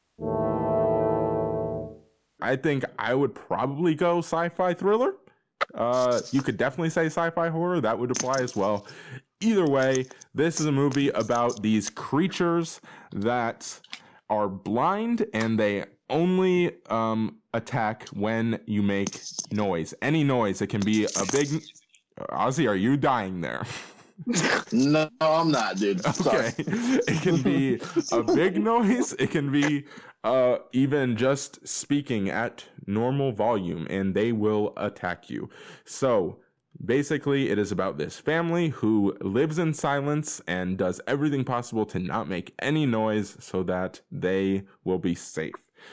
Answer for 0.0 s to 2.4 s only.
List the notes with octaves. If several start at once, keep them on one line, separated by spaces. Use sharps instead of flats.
D#2 A2 E3 A3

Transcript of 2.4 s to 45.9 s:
I think I would probably go sci-fi thriller. Uh, you could definitely say sci-fi horror. That would apply as well. Either way, this is a movie about these creatures that are blind and they only um, attack when you make noise. Any noise. It can be a big. Ozzy, are you dying there? No, I'm not, dude. Sorry. Okay. it can be a big noise. It can be uh, even just speaking at normal volume, and they will attack you. So basically, it is about this family who lives in silence and does everything possible to not make any noise so that they will be safe